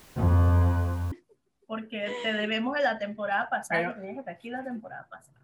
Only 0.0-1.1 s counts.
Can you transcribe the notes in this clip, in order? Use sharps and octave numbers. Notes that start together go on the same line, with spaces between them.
F2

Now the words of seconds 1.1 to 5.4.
porque te debemos de la temporada pasada, pero, que aquí la temporada pasada.